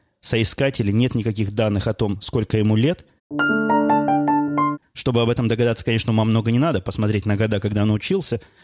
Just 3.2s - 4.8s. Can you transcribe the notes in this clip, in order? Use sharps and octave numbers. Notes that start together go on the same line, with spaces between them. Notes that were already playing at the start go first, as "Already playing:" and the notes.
D3
F6
A3
D4 A#5
D3 A5
D3 G5
D3 A5
D3
C6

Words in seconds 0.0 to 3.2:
соискатели, нет никаких данных о том, сколько ему лет.